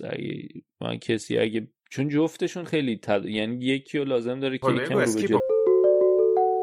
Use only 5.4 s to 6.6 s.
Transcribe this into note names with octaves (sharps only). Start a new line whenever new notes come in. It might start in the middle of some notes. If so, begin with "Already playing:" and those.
Already playing: C5
A4
F#4
D5
F#4
A4
F#5